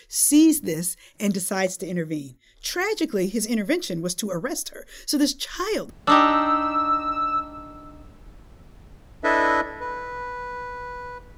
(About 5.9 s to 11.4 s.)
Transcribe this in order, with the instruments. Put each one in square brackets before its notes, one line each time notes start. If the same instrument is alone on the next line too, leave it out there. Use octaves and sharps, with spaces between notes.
[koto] D4 D#4 G4 [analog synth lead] E6
[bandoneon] D4 E4 A4 B4 D#5 E5
B4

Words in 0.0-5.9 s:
sees this and decides to intervene. Tragically, his intervention was to arrest her. So this child,